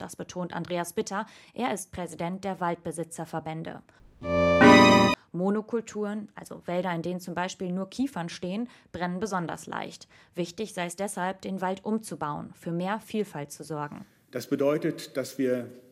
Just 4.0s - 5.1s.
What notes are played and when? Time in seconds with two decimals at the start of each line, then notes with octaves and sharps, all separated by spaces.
4.24 F2 D5
4.61 A#2 G3 B3 D4 G#4 D#5 B5 D#6